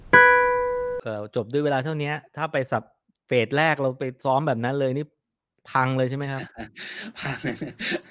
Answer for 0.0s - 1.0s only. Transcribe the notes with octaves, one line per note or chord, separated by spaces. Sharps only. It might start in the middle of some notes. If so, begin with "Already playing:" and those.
B4 G#6 D7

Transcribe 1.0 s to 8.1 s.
จบด้วยเวลาเท่านี้ถ้าไปสับเฟสแรกเราไปซ้อมแบบนั้นเลยนี่พังเลยใช่ไหมครับพัง